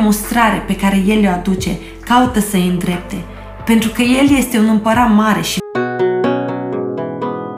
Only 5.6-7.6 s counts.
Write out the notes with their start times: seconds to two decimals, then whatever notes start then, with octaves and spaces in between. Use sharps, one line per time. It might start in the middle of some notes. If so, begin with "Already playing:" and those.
Already playing: G#4
5.75 B2 F#4
5.99 F#3
6.24 B2 C#4
6.48 F#3
6.72 G#2
6.97 E3
7.21 G#2 B3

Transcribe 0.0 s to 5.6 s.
mustrare pe care el le aduce, caută să îi îndrepte. pentru că El este un împărat mare și